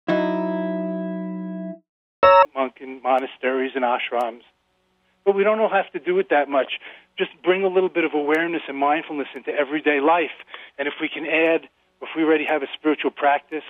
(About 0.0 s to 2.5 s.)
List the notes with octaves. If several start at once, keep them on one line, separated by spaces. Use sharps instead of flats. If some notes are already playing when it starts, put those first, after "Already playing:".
F#3 D#4 E4
C#5 A#5 E6